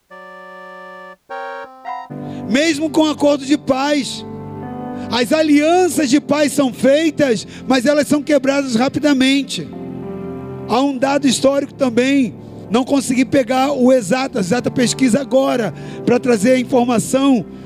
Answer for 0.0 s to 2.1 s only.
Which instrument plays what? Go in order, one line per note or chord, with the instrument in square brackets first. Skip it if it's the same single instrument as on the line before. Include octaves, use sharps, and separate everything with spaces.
[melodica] F#3 D5
[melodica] C4 [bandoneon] A#4 C#5 G5
[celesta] F5 F#5 B5 [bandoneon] A#5